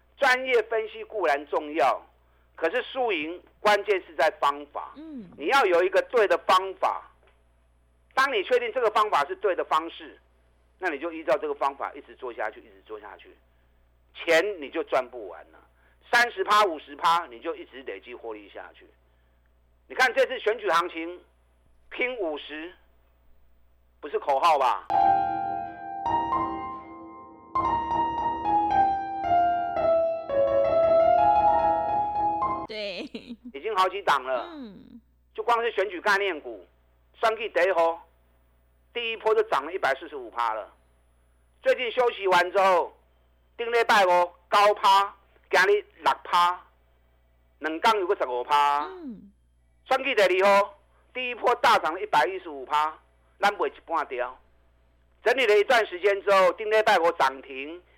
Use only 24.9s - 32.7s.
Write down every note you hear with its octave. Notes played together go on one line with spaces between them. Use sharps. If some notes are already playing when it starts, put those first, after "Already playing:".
Already playing: F5 G5 G#5
G5
A#5
C6
C6
A#5
A#5
A#5
G#5
G5
F5
E5
C#5
C#5
E5
E5
F5
G#5
G#5
A#5
G#5
G#5
G#5
C6